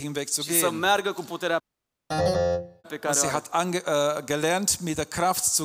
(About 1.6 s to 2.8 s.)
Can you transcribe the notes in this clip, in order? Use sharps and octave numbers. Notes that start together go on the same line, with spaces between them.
D#3
F2
F#3
F2